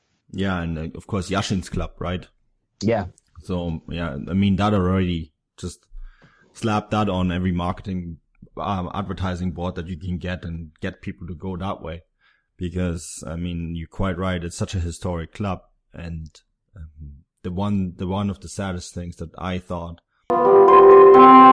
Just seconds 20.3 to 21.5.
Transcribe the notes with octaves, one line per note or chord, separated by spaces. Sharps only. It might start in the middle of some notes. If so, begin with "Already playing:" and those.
Already playing: B3 F4
G3
C5
C5
C4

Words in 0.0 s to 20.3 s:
Yeah, and uh, of course Yashin's club, right? Yeah. So yeah, I mean that already just slap that on every marketing um, advertising board that you can get and get people to go that way. Because I mean, you're quite right. It's such a historic club, and um, the one, the one of the saddest things that I thought